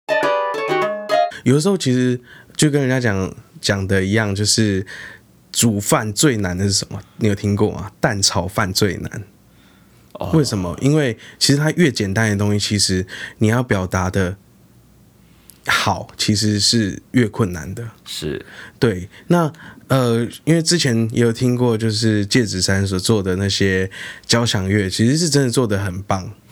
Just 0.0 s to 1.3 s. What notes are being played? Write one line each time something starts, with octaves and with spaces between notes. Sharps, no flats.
D5 D#5 A5
G4 G#4 B4 D5
A4 C#5
D#3 F#4 G4
G#3
G#4 D#5 F5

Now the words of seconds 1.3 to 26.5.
有的时候其实就跟人家讲讲的一样，就是煮饭最难的是什么？你有听过吗？蛋炒饭最难。哦为什么？因为其实它越简单的东西，其实你要表达的好，其实是越困难的。是对，那呃，因为之前也有听过，就是戒指山所做的那些交响乐，其实是真的做的很棒。